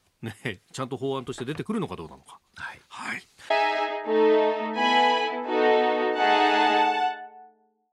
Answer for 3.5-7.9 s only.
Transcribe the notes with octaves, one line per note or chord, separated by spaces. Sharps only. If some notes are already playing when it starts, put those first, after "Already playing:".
Already playing: D#4 G#4 E5 G#5
A3 D#4 A4
B3 E4 A4 G#5 B5
B3 D#4 F#4 A4
A3 D#4 G#4 F#5 A5